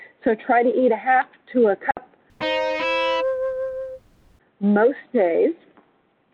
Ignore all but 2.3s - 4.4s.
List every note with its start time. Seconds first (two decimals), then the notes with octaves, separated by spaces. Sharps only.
2.42 D#4 C5
2.80 E4 C5